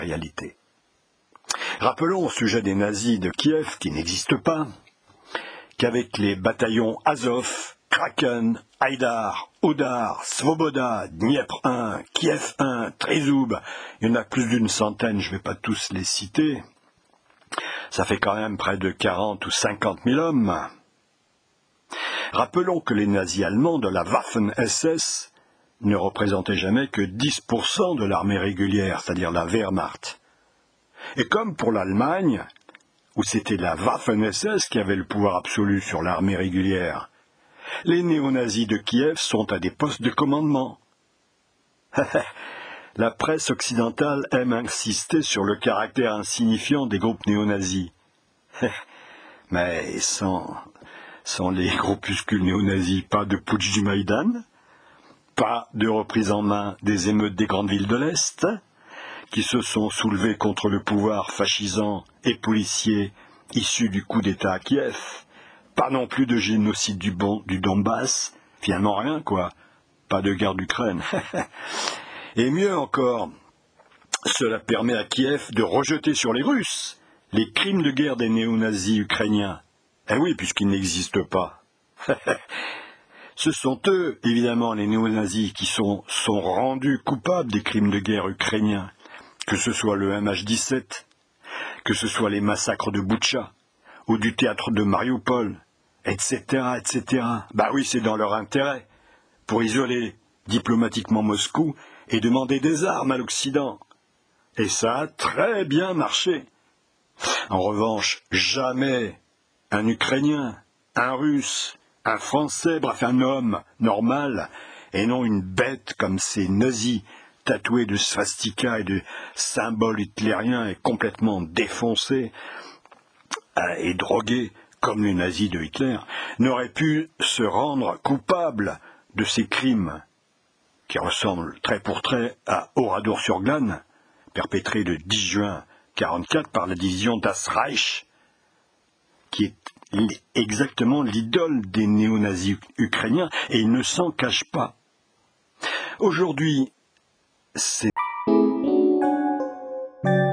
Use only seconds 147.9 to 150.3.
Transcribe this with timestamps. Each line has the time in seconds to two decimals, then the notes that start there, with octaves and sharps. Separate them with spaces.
147.97 A#5 B5 D6
148.27 A3 C4 E4 G#4
148.64 C#4 D4 F#4
149.02 D4 C#5 F#5 G#5
149.40 C5
150.03 C#3 F#3 D5 G5 A6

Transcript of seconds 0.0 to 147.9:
réalité. Rappelons au sujet des nazis de Kiev, qui n'existent pas, qu'avec les bataillons Azov, Kraken, Haïdar, Odar, Svoboda, Dniepr 1, Kiev 1, Trezoub, il y en a plus d'une centaine, je ne vais pas tous les citer, ça fait quand même près de 40 ou 50 000 hommes. Rappelons que les nazis allemands de la Waffen-SS ne représentaient jamais que 10% de l'armée régulière, c'est-à-dire la Wehrmacht. Et comme pour l'Allemagne, où c'était la Waffen-SS qui avait le pouvoir absolu sur l'armée régulière, les néo-nazis de Kiev sont à des postes de commandement. la presse occidentale aime insister sur le caractère insignifiant des groupes néo-nazis. Mais sans, sans les groupuscules néo-nazis, pas de putsch du Maïdan, pas de reprise en main des émeutes des grandes villes de l'Est, qui se sont soulevés contre le pouvoir fascisant et policier issu du coup d'État à Kiev, pas non plus de génocide du, bon, du Donbass, finalement rien quoi, pas de guerre d'Ukraine. et mieux encore, cela permet à Kiev de rejeter sur les Russes les crimes de guerre des néo-nazis ukrainiens. Eh oui, puisqu'ils n'existent pas. Ce sont eux, évidemment, les néo-nazis, qui sont, sont rendus coupables des crimes de guerre ukrainiens que ce soit le MH17, que ce soit les massacres de Boutcha, ou du théâtre de Mariupol, etc., etc. Bah oui, c'est dans leur intérêt, pour isoler diplomatiquement Moscou et demander des armes à l'Occident. Et ça a très bien marché. En revanche, jamais un Ukrainien, un Russe, un Français, bref un homme normal, et non une bête comme ces nazis tatoué de swastika et de symboles hitlériens et complètement défoncé euh, et drogué comme les nazis de Hitler, n'aurait pu se rendre coupable de ces crimes qui ressemblent trait pour trait à Oradour-sur-Glane, perpétré le 10 juin 1944 par la division Das Reich, qui est exactement l'idole des néo-nazis ukrainiens, et il ne s'en cache pas. Aujourd'hui, ces